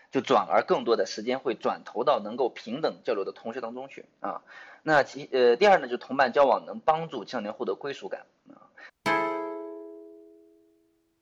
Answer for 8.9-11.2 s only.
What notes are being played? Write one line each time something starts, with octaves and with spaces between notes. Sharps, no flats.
E4 G#4 A4 C5